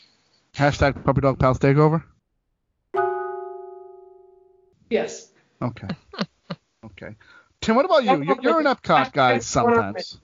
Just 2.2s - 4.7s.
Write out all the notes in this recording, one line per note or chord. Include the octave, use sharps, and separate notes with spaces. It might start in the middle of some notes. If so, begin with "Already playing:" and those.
F#4 G4 F5 G#5 D#6 F#6